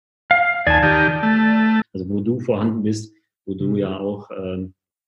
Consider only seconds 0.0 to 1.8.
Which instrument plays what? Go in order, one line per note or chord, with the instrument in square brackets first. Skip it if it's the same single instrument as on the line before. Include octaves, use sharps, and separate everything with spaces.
[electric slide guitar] F5
[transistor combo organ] D#2 G#5 [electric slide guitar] D5 A5
[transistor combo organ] D#3 G4
A3